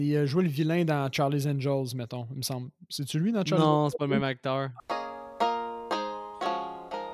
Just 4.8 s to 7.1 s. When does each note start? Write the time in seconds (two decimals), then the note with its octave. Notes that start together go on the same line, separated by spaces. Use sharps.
4.90 A#3 C#4 G#4 D#5
5.40 A#3 F4 A#4 D#5
5.91 G#3 D#4 G#4 C5
6.41 F3 G#3 C#4 F#4
6.91 F3 G#3 D#4 A#4